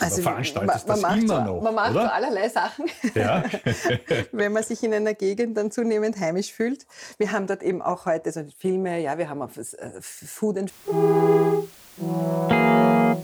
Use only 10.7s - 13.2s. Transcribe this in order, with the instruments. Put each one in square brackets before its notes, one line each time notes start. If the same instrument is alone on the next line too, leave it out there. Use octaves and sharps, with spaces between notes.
[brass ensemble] E3 G4 G#4
E3 F#3
[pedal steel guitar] A#3 G#4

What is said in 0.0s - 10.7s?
oder veranstaltest man, das macht immer so, noch, man macht so oder? allerlei Sachen. Ja. wenn man sich in einer Gegend dann zunehmend heimisch fühlt. Wir haben dort eben auch heute so Filme, ja, wir haben auf äh, Food- and